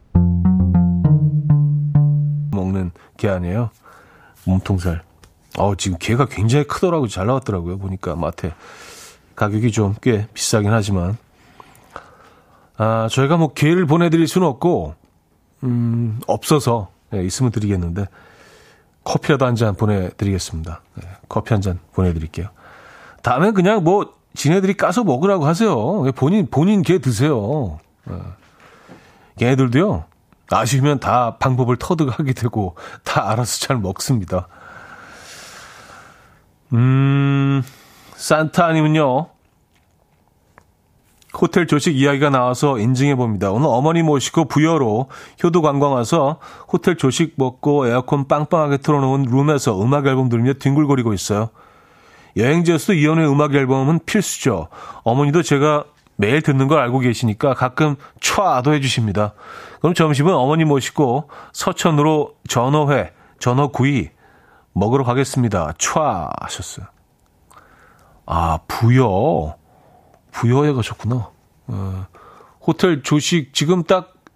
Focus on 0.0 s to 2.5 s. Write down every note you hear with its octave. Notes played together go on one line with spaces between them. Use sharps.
F2 F3
F#3
F2
F3
D3 D#3
D3
D3